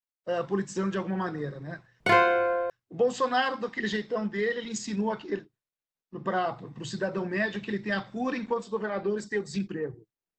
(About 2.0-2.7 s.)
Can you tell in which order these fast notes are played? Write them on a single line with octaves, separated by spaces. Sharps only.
F#5 F4 C5